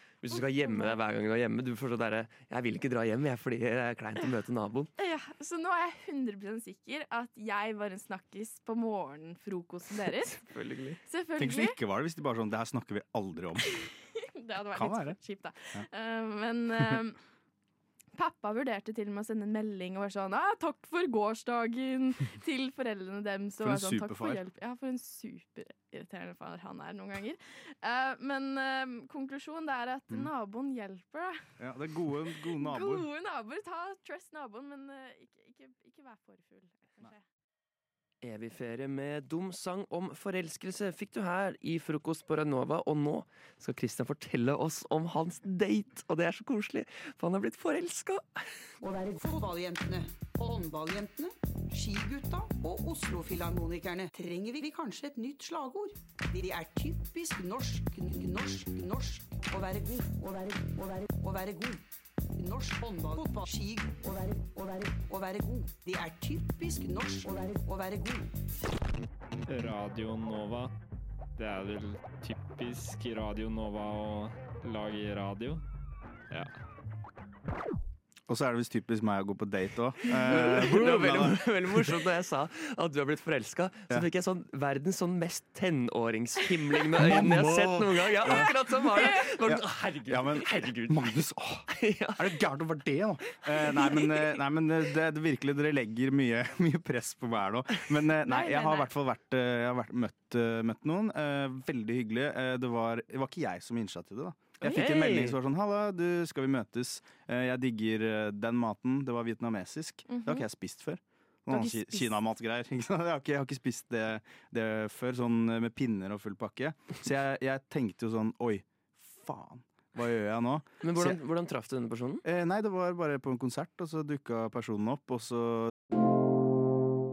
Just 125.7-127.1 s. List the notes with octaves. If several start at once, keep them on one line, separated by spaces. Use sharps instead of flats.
C3 A3 D#4 F4